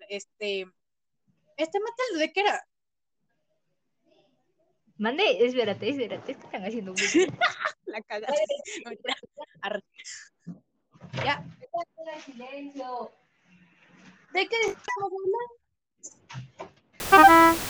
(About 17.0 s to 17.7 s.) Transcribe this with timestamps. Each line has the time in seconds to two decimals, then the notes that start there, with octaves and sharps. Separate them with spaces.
17.12 G4
17.18 D#4
17.23 G5
17.28 E4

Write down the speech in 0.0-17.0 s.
Este, este Matilde, ¿de qué era? Mande, espérate, espérate, es que están haciendo. La cagaste. Ya, silencio. ¿De qué estamos hablando?